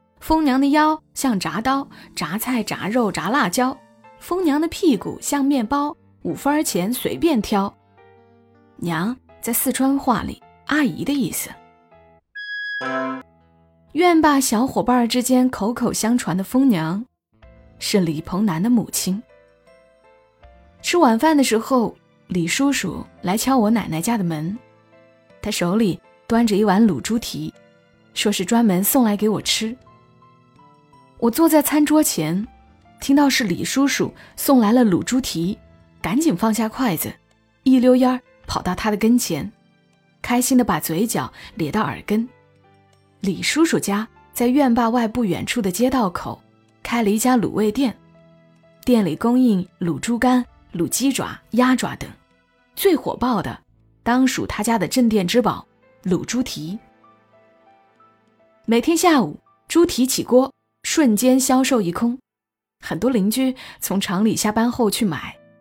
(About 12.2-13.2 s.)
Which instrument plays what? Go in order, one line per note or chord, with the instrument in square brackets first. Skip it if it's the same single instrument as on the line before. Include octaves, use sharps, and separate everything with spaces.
[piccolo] G#6
[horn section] C3 C4 [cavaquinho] B4 E5